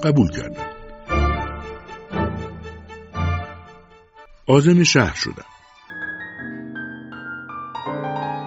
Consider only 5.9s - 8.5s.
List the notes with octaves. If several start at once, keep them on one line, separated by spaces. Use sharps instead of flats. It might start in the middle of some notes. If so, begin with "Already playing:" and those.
Already playing: G#2 F3 G#6
G#6
A#6
C3 D#3 A#3 G#6
G6
F6
D6
A#5
D3 G#3 C4 C6
G5
A#5
G#5